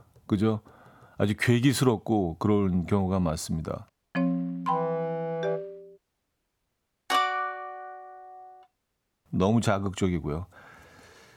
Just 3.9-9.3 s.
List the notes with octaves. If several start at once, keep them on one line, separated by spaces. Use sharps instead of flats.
F3 C4 C#5
E3 G5 B5 C6
G4 D5
F#4 D5 F#5 D6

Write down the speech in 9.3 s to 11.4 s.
너무 자극적이고요.